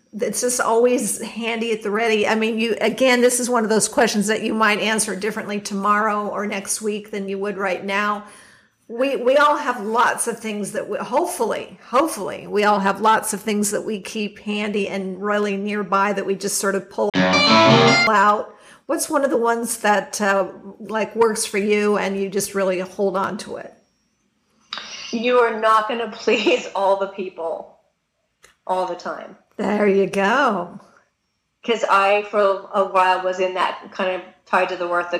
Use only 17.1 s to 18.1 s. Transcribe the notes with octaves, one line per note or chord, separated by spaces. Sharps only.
F#2
D5
A2 A3
C3 A#3
F5